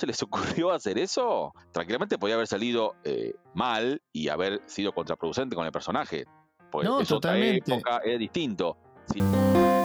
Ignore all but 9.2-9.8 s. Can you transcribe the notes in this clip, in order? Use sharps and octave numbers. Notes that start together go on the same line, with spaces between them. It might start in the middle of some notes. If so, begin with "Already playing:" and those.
Already playing: G2
C4
F4